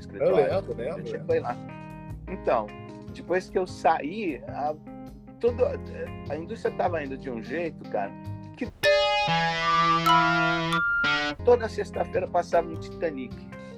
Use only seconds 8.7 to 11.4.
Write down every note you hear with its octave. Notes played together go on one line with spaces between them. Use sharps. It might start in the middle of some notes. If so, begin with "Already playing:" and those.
G#4 D5 A6
E3 G#5
D6
F5 B5 E6
D6 F6
D3